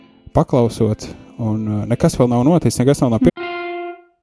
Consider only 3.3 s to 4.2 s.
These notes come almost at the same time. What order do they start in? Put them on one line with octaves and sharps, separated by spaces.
F4 F#4 F5